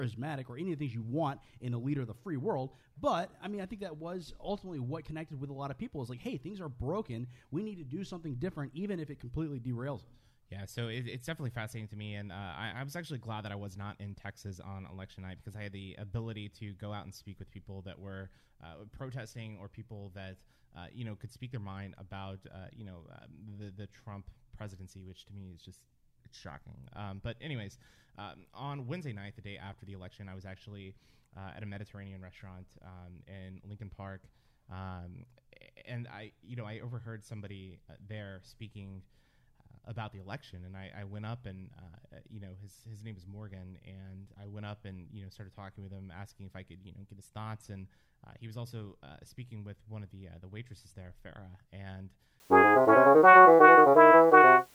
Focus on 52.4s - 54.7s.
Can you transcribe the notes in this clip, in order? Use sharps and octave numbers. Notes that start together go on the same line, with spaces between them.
F#2 G#4
G#2
C3
A2 C#4
C3
C#3
D#3
F#3 F#4
F#3
E3
D#3 F#4
E3
D#3
C#3
D#3 E4
E3
D#3 F#4
C3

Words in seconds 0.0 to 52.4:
charismatic or any of the things you want in a leader of the free world. But I mean, I think that was ultimately what connected with a lot of people. Is like, hey, things are broken. We need to do something different, even if it completely derails us. Yeah, so it, it's definitely fascinating to me, and uh, I, I was actually glad that I was not in Texas on election night because I had the ability to go out and speak with people that were uh, protesting or people that uh, you know could speak their mind about uh, you know um, the the Trump presidency, which to me is just it's shocking. Um, but anyways, um, on Wednesday night, the day after the election, I was actually uh, at a Mediterranean restaurant um, in Lincoln Park, um, and I you know I overheard somebody uh, there speaking uh, about the election, and I, I went up and uh, you know his his name is Morgan, and I went up and you know started talking with him, asking if I could you know get his thoughts, and uh, he was also uh, speaking with one of the the waitresses there, Farah, and